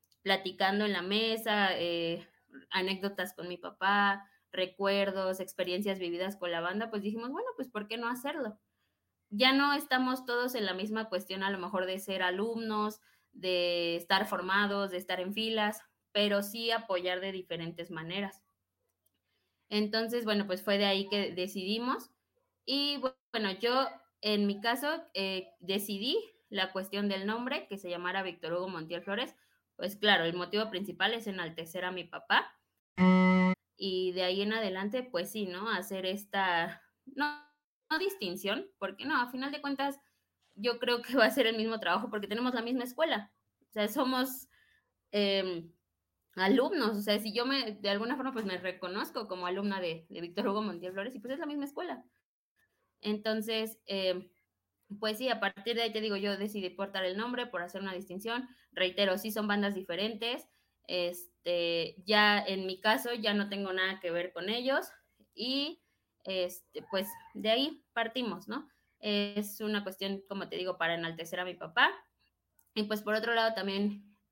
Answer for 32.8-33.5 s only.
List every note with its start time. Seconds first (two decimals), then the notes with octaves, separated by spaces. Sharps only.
32.97 F#3